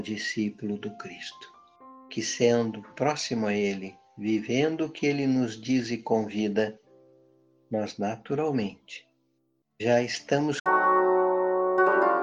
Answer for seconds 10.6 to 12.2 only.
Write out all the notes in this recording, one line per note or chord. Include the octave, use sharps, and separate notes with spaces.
F#3 A3 C4 D#4 F#4
F#4
G3 A3 C#4 E4 G4
F4